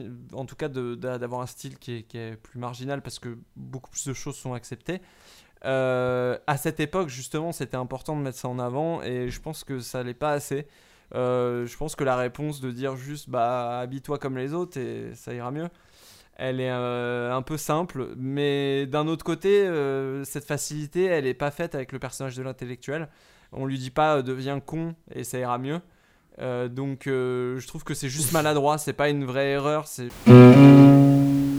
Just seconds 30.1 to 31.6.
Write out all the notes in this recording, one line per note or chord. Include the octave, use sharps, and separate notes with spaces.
B2
C#3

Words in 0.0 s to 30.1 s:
en tout cas d'avoir un style qui est, plus marginal parce que beaucoup plus de choses sont acceptées. Euh, à cette époque, justement, c'était important de mettre ça en avant et je pense que ça l'est pas assez. Euh, je pense que la réponse de dire juste bah habille-toi comme les autres et ça ira mieux, elle est un peu simple. Mais d'un autre côté, cette facilité, elle est pas faite avec le personnage de l'intellectuel. On lui dit pas deviens con et ça ira mieux. Euh, donc euh, je trouve que c'est juste maladroit, c'est pas une vraie erreur, c'est